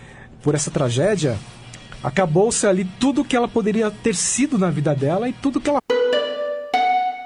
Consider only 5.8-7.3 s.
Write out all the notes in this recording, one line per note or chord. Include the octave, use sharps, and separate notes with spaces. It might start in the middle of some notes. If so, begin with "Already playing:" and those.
B4
D5
F#5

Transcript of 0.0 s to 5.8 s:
por essa tragédia, acabou-se ali tudo que ela poderia ter sido na vida dela e tudo que ela